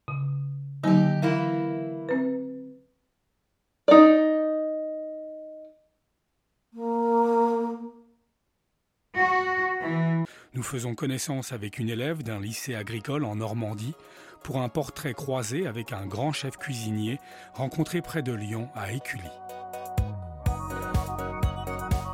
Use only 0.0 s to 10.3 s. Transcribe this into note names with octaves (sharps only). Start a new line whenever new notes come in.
C#3
D3 F#3 A#3 D#4 G4
E3 A#3 E4 E5 F5
C4 B4
D#4 D5
A#3
F#4
E3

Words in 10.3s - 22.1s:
Nous faisons connaissance avec une élève d'un lycée agricole en Normandie pour un portrait croisé avec un grand chef cuisinier rencontré près de Lyon à Écully.